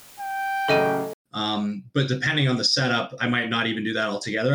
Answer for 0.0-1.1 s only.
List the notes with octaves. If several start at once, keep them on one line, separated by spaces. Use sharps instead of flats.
G5
A1 C#3 F#3 A4 D#5 D#7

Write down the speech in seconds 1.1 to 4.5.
Um, but depending on the setup, I might not even do that altogether.